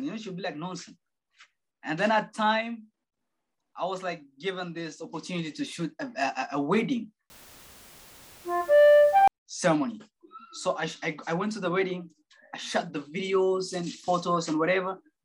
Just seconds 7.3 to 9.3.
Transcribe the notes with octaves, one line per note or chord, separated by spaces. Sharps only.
F4
D5
G5